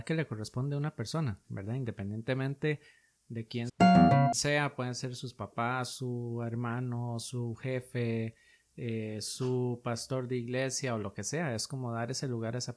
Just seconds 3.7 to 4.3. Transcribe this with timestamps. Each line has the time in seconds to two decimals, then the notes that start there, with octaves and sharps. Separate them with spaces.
3.80 F#3 F5
3.95 E2
4.11 C#3